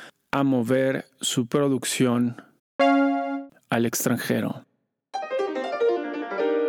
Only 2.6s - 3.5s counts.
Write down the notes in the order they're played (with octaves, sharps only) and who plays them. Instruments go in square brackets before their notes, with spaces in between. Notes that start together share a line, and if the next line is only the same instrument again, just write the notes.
[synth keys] C#4 F5